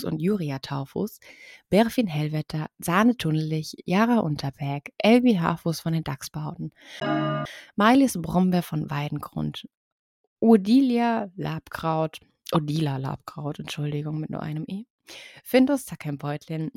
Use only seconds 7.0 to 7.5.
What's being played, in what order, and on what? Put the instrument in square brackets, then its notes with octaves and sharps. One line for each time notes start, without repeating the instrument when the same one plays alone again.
[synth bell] D3 A3 C4 D#4 D#5